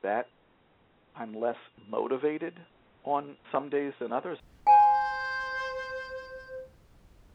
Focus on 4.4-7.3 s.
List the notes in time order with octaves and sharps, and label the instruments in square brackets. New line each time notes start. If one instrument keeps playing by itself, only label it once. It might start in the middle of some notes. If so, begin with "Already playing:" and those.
[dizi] C5 [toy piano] G#5